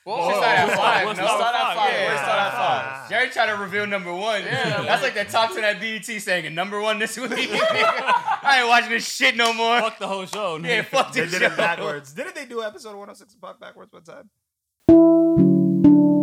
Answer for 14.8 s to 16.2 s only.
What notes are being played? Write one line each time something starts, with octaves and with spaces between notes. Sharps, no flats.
E4
D3 F#3 C#4
D4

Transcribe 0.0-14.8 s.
whoa. Whoa, Let's start at five. Let's no? start start at at five. Yeah, Let's start at five. Jerry tried to reveal number one. Yeah. That's like the top ten at BET saying "And number one this week. I ain't watching this shit no more. Fuck the whole show. Yeah, nigga. fuck They this did show. it backwards. Didn't they do episode 106 of Park backwards one time?